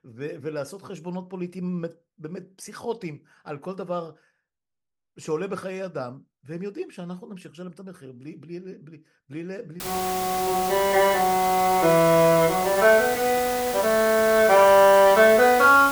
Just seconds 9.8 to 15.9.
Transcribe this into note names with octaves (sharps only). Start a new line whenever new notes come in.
F#3
F#3
G3
G3
F#3
E3
F#3
G3
G3
A3
B3
B3
G3
A3
G3
A3
B3
C#4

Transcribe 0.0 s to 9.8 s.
ולעשות חשבונות פוליטיים באמת פסיכוטיים על כל דבר שעולה בחיי אדם והם יודעים שאנחנו נמשיך לשלם את המחיר בלי, בלי, בלי, בלי, בלי